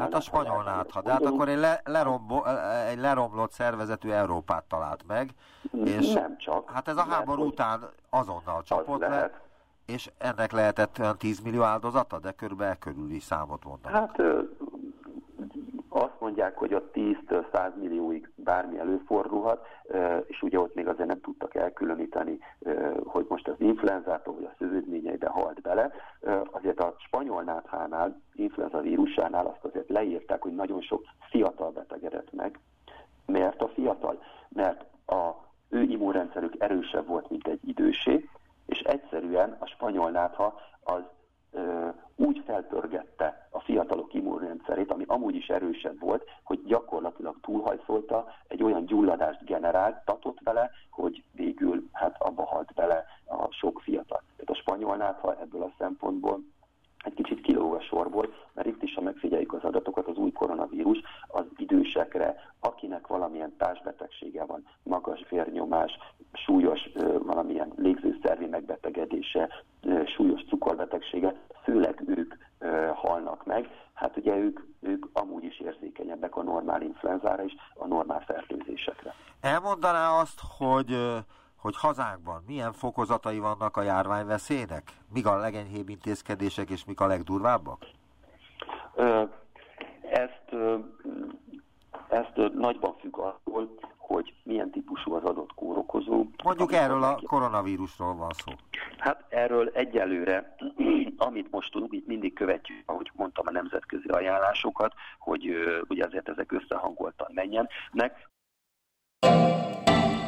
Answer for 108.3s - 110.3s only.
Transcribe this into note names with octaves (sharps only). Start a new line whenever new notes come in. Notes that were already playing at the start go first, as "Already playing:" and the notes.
G#2 B2 E3 G3 A#3
A#1 A3 G4 A4 G5 B5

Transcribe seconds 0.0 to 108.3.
Hát a spanyol nátha, de hát akkor egy, le, lerombo, egy leromlott szervezetű Európát talált meg, és nem csak. Hát ez a háború után azonnal csapott le, és ennek lehetett olyan 10 millió áldozata, de körülbelül körüli számot mondom. Hát azt mondják, hogy a 10-től 100 millióig bármi előfordulhat, és ugye ott még azért nem tudtak elkülöníteni, hogy most az influenzától vagy a szövődményeibe halt bele. Azért a spanyol náthánál, influenza vírusánál azt azért leírták, hogy nagyon sok fiatal betegedett meg. Miért a fiatal? Mert a ő immunrendszerük erősebb volt, mint egy idősé, és egyszerűen a spanyol nátha az ö, úgy felpörgette a fiatalok immunrendszerét, ami amúgy is erősebb volt, hogy gyakorlatilag túlhajszolta, egy olyan gyulladást generált, tatott vele, hogy végül hát abba halt bele a sok fiatal. Tehát a spanyol nátha ebből a szempontból egy kicsit kilóg a sorból, mert itt is, ha megfigyeljük az adatokat, az új koronavírus az idősekre, akinek valamilyen társbetegsége van, magas vérnyomás, súlyos valamilyen légzőszervi megbetegedése, súlyos cukorbetegsége, főleg ők halnak meg. Hát ugye ők, ők amúgy is érzékenyebbek a normál influenzára és a normál fertőzésekre. Elmondaná azt, hogy hogy hazánkban milyen fokozatai vannak a járványveszélynek? Mik a legenyhébb intézkedések és mik a legdurvábbak? Ezt, ezt nagyban függ attól, hogy milyen típusú az adott kórokozó. Mondjuk erről a koronavírusról van szó. Hát erről egyelőre, amit most tudunk, itt mindig követjük, ahogy mondtam, a nemzetközi ajánlásokat, hogy ugye azért ezek összehangoltan menjenek.